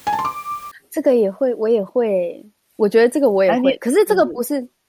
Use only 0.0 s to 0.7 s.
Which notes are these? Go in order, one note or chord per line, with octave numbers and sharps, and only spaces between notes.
G#5
A5
C6
D6